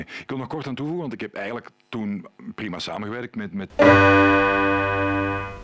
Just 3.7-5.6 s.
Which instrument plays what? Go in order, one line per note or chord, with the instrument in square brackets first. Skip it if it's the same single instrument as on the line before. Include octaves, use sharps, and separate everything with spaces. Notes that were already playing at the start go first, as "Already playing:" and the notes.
[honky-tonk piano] G2 D4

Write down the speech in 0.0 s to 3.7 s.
Ik wil nog kort aan toevoegen, want ik heb eigenlijk toen prima samengewerkt met, met